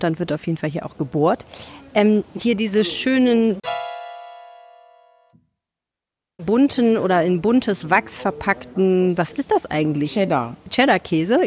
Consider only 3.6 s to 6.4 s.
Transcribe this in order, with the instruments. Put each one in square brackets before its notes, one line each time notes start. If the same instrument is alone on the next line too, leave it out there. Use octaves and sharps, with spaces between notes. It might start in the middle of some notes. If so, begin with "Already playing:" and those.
[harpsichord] B4 C#5 D5 E5 F5 G#5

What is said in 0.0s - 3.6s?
dann wird auf jeden Fall hier auch gebohrt. Ähm, hier diese schönen